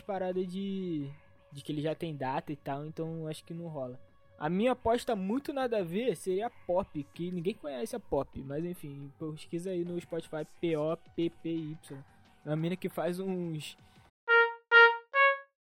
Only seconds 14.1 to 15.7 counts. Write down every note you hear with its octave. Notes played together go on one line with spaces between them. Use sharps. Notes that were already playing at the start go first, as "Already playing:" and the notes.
A#4
A#4
C#5